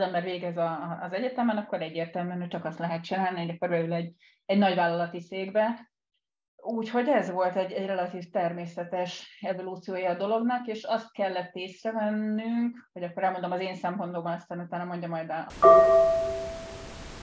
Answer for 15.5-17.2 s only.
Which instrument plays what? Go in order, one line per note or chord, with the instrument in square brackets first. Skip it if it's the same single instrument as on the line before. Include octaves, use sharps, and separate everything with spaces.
[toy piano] G4 E5 D6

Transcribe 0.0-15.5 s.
ember végez a, az egyetemen, akkor egyértelműen hogy csak azt lehet csinálni, hogy akkor beül egy, egy nagyvállalati székbe. Úgyhogy ez volt egy, egy relatív természetes evolúciója a dolognak, és azt kellett észrevennünk, hogy akkor elmondom az én szempontomban, aztán utána mondja majd a,